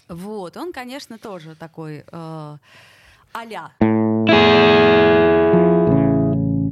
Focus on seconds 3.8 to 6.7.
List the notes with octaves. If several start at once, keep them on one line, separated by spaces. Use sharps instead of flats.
A2
E4 G#4
F3
A1 C#3